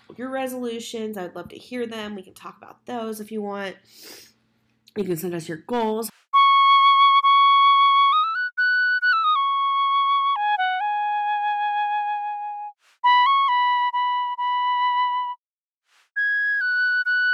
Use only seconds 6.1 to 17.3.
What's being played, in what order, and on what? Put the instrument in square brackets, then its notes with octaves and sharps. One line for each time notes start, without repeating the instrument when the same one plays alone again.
[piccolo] C#6
C#6
D#6
E6
F#6
F#6
F#6
E6
D#6
C#6
G#5
F#5
G#5
B5
C#6
B5
B5
B5
G#6
F#6
F#6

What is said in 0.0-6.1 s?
your resolutions. I'd love to hear them. We can talk about those if you want. You can send us your goals.